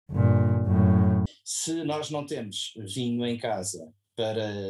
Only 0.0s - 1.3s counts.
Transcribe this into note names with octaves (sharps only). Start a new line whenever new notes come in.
G1 A#2
F#2 A2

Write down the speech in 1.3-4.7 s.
se nós não temos vinho em casa para